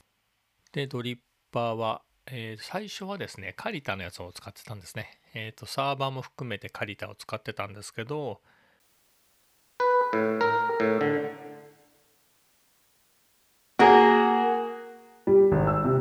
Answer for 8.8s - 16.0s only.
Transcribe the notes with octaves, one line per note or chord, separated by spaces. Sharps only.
B4
A2
A#4
A2
D3
A#3 F#4 G#4 A#4
G3
G#1
E6
C3